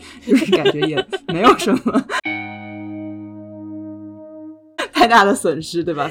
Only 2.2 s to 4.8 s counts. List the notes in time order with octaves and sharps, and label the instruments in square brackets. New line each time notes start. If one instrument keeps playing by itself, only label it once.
[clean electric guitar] G#2 F#5 G5 [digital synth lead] D#4